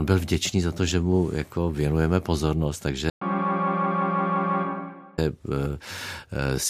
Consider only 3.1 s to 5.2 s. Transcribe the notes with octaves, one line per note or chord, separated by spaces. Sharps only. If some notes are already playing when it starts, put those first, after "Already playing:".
F3 G3 C#4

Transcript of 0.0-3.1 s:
byl vděčný za to, že mu jako věnujeme pozornost, takže